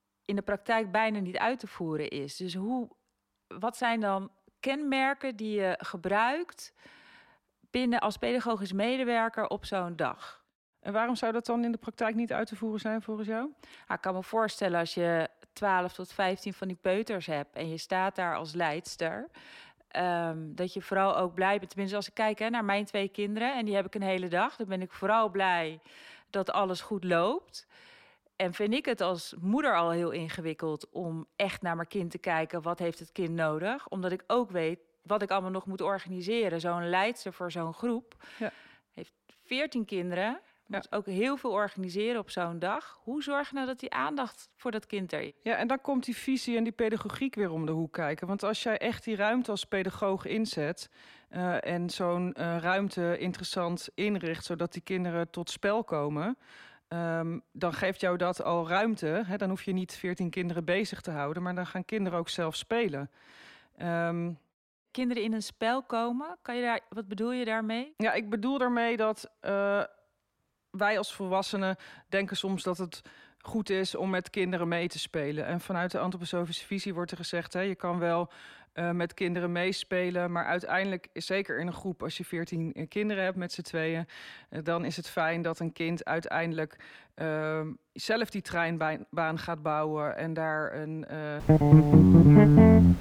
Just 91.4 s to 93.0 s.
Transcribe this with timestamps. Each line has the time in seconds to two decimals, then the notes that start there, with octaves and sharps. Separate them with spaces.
91.49 D#3
91.61 D3
91.72 D#3
91.93 F#2 D#3
92.14 E3
92.25 D3
92.36 G#3
92.57 F2 A3